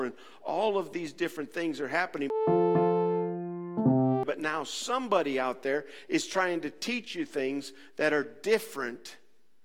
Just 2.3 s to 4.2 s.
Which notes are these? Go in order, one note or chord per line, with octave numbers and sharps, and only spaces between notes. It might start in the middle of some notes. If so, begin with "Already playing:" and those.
Already playing: A4
F3 F4
F3 F4
A3
C3 C4 G4